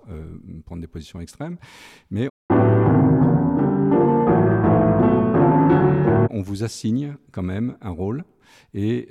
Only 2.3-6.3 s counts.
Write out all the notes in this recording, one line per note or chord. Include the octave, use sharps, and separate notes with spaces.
A2 F#3 B3 D4 G4
E1 D2 C3 D#3
F#1 E2 C#3
F#2 D3 G3
D3 F3 A#3 D4
A1 A2 F#3
A#1 G#2 E3 A3
B2 F#3 A3
G#1 F#2 C#3 F3
D2 D3 F#3
A2 F#3 A#3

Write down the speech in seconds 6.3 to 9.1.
on vous assigne quand même un rôle, et